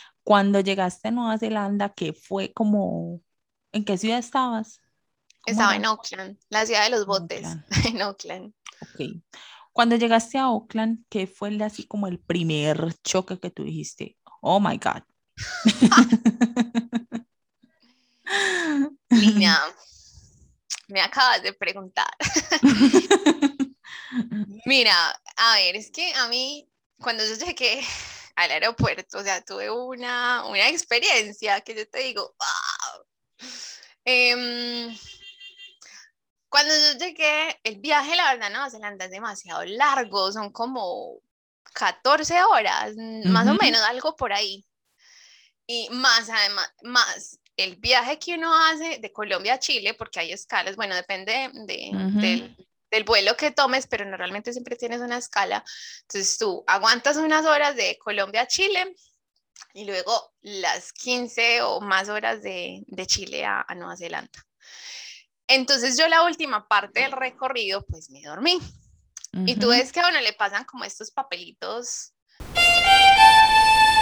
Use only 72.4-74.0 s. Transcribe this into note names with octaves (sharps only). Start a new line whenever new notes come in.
F5
G5
A5
A5